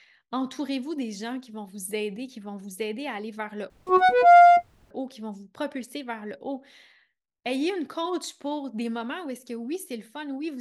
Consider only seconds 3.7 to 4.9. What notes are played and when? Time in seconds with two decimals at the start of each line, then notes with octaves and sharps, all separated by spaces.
3.89 F#4
4.01 F#5
4.12 B4
4.24 F5